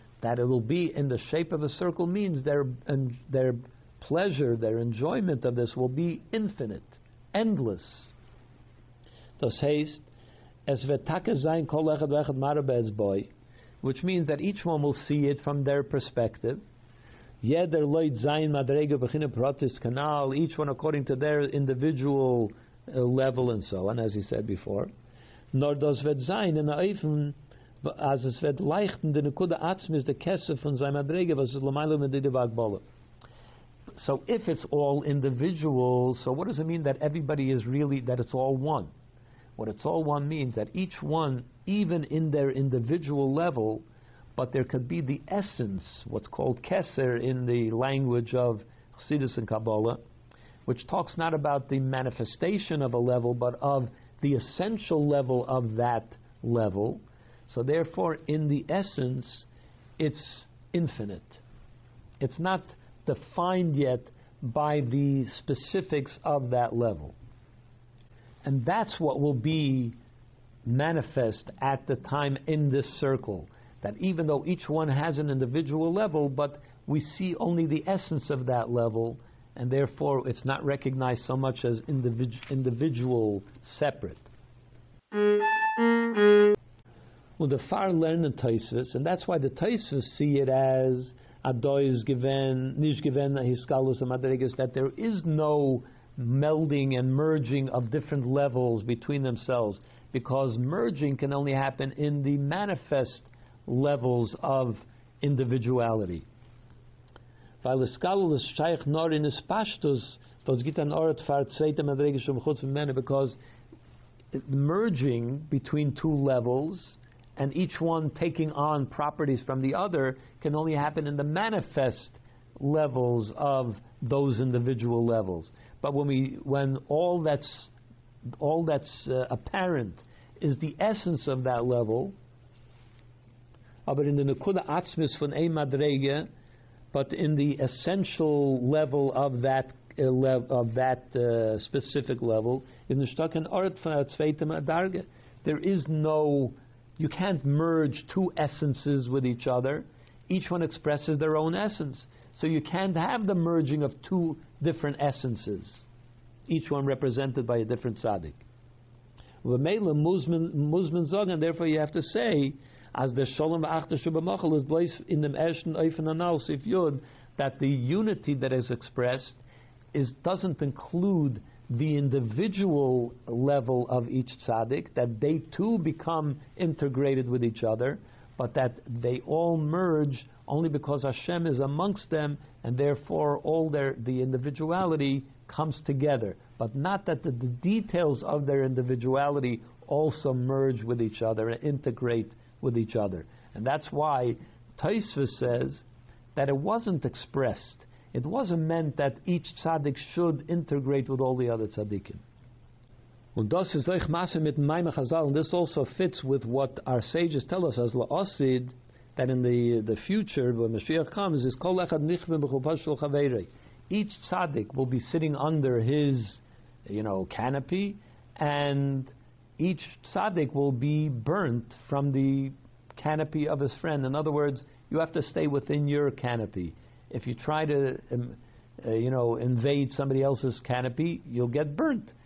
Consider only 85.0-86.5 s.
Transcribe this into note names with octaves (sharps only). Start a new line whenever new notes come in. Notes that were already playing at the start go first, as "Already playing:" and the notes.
G#3
A5
A#3
G#3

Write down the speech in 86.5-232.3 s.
Well, the far learn Taisvis, and that's why the Taisvis see it as Adois given, Nish given Hiskalus and that there is no melding and merging of different levels between themselves, because merging can only happen in the manifest levels of individuality. Because merging between two levels and each one taking on properties from the other can only happen in the manifest levels of those individual levels. But when we when all that's all that's uh, apparent is the essence of that level, but in the nekuda atzmis von madrege, but in the essential level of that uh, of that uh, specific level, in the shtaken art von there is no you can't merge two essences with each other. Each one expresses their own essence. So you can't have the merging of two different essences, each one represented by a different tzaddik. And therefore you have to say, as the shalom shubamachal is placed in the ersten oifen anal sif yud, that the unity that is expressed is doesn't include the individual level of each tzaddik, that they too become integrated with each other, but that they all merge only because Hashem is amongst them, and therefore all their the individuality comes together. But not that the, the details of their individuality also merge with each other and integrate with each other. And that's why Taisva says that it wasn't expressed it wasn't meant that each tzaddik should integrate with all the other tzaddikim. And this also fits with what our sages tell us as la'asid, that in the, the future, when Mashiach comes, is Each tzaddik will be sitting under his, you know, canopy, and each tzaddik will be burnt from the canopy of his friend. In other words, you have to stay within your canopy. If you try to, um, uh, you know, invade somebody else's canopy, you'll get burnt.